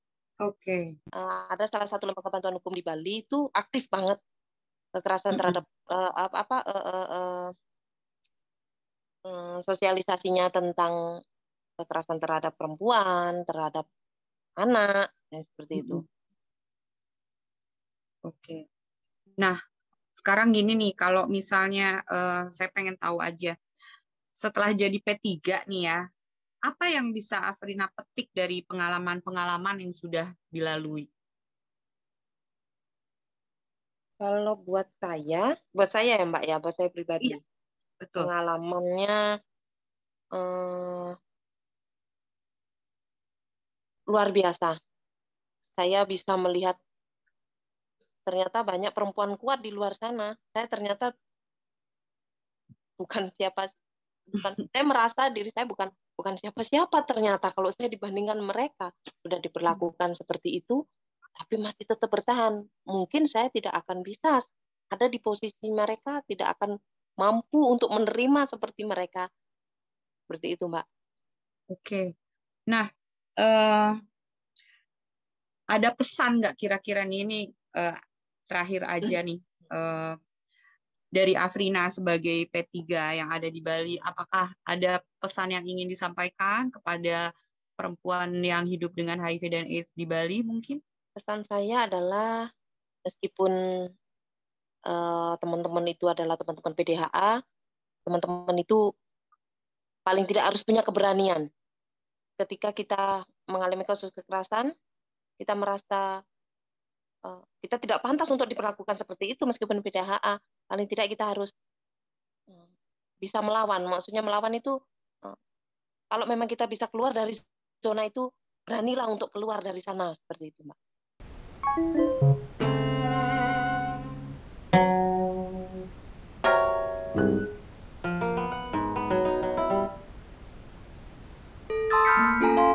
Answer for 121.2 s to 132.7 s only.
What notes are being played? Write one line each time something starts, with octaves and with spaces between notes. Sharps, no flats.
G#5 C#6
E4
D4 E4 C5
C5
C#3
C#2 C#3 A3 C4
F#5
F#3
C3 F#3 A#4 C#5
C2 G#2 G#4 F#6
F3
A#3
B3
F#5
G#2
B3
F#3
D#4
F#3
E4
G3
A4
A5 C6 D#6 E6 A6
B5 F6 G6 B6 C#7
A3 A#3
C#4 F4 A4 G#5 A#5
F5 G#5 C6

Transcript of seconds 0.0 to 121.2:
Oke. Okay. Uh, ada salah satu lembaga bantuan hukum di Bali itu aktif banget kekerasan terhadap uh, apa uh, uh, uh, uh, sosialisasinya tentang kekerasan terhadap perempuan, terhadap anak, ya seperti itu. Oke. Okay. Nah, sekarang gini nih, kalau misalnya uh, saya pengen tahu aja, setelah jadi P3 nih ya, apa yang bisa Afrina petik dari pengalaman-pengalaman yang sudah dilalui? Kalau buat saya, buat saya ya Mbak ya, buat saya pribadi, iya, betul. pengalamannya eh, luar biasa. Saya bisa melihat ternyata banyak perempuan kuat di luar sana. Saya ternyata bukan siapa, bukan saya merasa diri saya bukan bukan siapa-siapa ternyata. Kalau saya dibandingkan mereka sudah diperlakukan seperti itu tapi masih tetap bertahan. Mungkin saya tidak akan bisa ada di posisi mereka tidak akan mampu untuk menerima seperti mereka. Seperti itu mbak. Oke. Nah, uh, ada pesan nggak kira-kira nih ini uh, terakhir aja nih uh, dari Afrina sebagai P3 yang ada di Bali, apakah ada pesan yang ingin disampaikan kepada perempuan yang hidup dengan HIV dan AIDS di Bali mungkin? Pesan saya adalah meskipun uh, teman-teman itu adalah teman-teman PDHA, teman-teman itu paling tidak harus punya keberanian. Ketika kita mengalami kasus kekerasan, kita merasa uh, kita tidak pantas untuk diperlakukan seperti itu meskipun PDHA. Paling tidak kita harus uh, bisa melawan. Maksudnya melawan itu uh, kalau memang kita bisa keluar dari zona itu, beranilah untuk keluar dari sana seperti itu, Mbak.